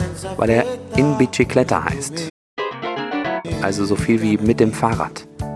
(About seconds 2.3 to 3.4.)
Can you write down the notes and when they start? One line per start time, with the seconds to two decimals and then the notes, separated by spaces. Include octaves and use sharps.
2.58 G4 G#4 B4 C5 D#5
2.71 C3 A#3
2.82 A3 F4 A#4 C5 F5
2.96 A#3 C4 D4 G#4
3.11 G3 D4 A#4 C#5 D5 F#5
3.24 F#3 A3 B3 E4 F4 C#5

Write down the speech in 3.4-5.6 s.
also so viel wie mit dem Fahrrad.